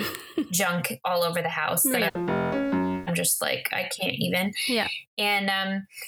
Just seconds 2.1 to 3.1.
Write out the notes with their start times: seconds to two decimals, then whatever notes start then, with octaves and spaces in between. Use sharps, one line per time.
2.15 F3
2.28 F1
2.52 C#4
2.72 F#2